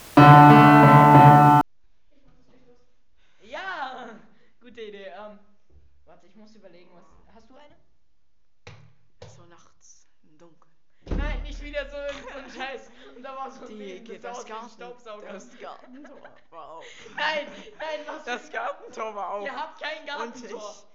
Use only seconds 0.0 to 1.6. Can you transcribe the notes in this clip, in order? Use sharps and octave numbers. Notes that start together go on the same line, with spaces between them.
D3
A3
D3
D3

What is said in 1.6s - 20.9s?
Ich mach das Licht aus. Ja! Gute Idee. Ähm, warte, ich muss überlegen, was. Hast du eine? So nachts im Dunkeln. Nein, nicht wieder so ein Scheiß. Und da war so ein Die geht das Garten, Staubsauger. das Gartentor war auf. Nein, nein, was Das Gartentor war auf. Ihr habt kein Und Gartentor.